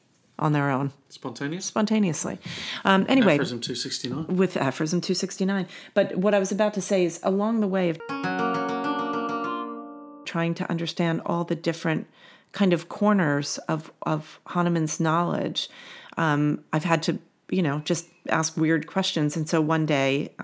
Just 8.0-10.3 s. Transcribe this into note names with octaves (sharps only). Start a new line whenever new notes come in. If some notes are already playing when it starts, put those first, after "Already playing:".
Already playing: A#4
C#4
F#3
A#3
F#3
A#3
D4
A#3
A#3
A#3
F4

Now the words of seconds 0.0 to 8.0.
on their own Spontaneous? spontaneously. Um, anyway, Aphorism 269. with aphorism 269 but what i was about to say is along the way of